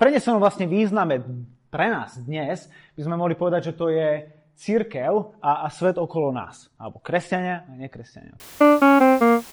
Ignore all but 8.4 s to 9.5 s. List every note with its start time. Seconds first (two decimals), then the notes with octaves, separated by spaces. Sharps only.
8.61 D4
8.82 C#4
9.01 C4
9.21 A#3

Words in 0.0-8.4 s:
prenesenom vlastne význame pre nás dnes by sme mohli povedať, že to je církev a, a svet okolo nás. Alebo kresťania a nekresťania.